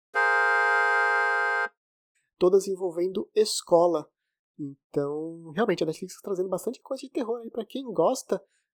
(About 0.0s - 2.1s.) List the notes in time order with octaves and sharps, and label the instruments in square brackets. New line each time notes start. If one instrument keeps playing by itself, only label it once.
[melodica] G#4 A#4 C5 F5